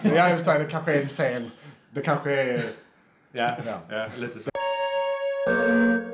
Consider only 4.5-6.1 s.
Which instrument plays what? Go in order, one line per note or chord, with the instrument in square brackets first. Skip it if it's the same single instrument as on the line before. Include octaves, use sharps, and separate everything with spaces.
[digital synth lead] C#5 [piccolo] A#5
[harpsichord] B1 [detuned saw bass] A#3 [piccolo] G6